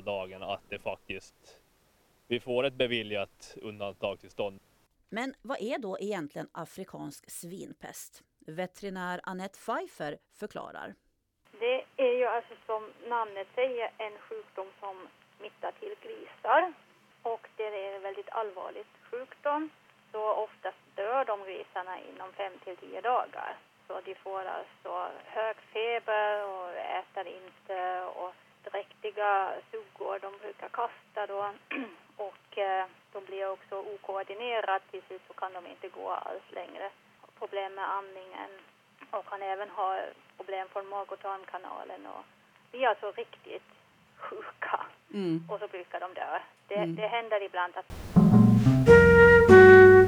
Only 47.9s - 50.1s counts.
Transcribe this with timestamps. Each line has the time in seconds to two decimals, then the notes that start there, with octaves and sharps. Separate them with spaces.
48.16 E3 F#3 G#3
48.32 A#2 F#3 G#3
48.66 C3
48.87 C2 F2 A#4
49.48 G2 A3 F#4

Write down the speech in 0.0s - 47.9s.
dagen att det faktiskt vi får ett beviljat undantagstillstånd. Men vad är då egentligen afrikansk svinpest? Veterinär Annette Pfeiffer förklarar. Det är ju alltså som namnet säger en sjukdom som smittar till grisar och det är en väldigt allvarlig sjukdom. Så oftast dör de grisarna inom fem till tio dagar. Så de får alltså hög feber och äter inte och dräktiga suggor de brukar kasta då. Och eh, de blir också okoordinerat, till slut så kan de inte gå alls längre. Problem med andningen och kan även ha problem från mag och tarmkanalen och blir alltså riktigt sjuka. Mm. Och så brukar de dö. Det, mm. det händer ibland att